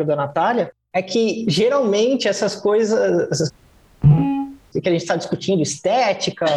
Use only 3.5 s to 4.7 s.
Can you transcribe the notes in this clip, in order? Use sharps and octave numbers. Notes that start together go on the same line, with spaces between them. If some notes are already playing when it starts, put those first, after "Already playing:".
D3
E3
C#4